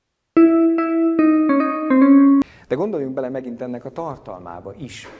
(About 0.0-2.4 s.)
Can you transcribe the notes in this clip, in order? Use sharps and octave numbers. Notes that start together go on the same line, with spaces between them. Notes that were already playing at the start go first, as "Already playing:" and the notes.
E4
E4
D#4
C#4
D#4
C4
C#4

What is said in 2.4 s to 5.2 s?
de gondoljunk bele megint ennek a tartalmába is.